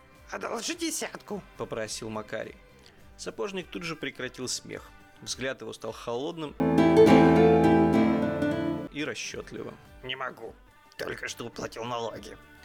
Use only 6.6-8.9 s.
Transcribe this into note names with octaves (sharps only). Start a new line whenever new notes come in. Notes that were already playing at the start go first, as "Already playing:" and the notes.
Already playing: E2 E3 A3 C4
E4 G4
A4
E2 E3 A3 C4 E4 G4
F4 A4
E4 G4
F2 D3 A3 C4 E4
D4
D4
E4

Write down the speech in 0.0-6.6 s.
Одолжи десятку, попросил Макари. Сапожник тут же прекратил смех. Взгляд его стал холодным